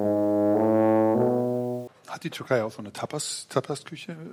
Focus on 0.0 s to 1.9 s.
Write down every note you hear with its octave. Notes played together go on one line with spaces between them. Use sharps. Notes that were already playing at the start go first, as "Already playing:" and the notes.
Already playing: G#2
A2
B2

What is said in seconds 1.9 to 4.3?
hat die Türkei auch so eine Tapas, Tapas-Küche?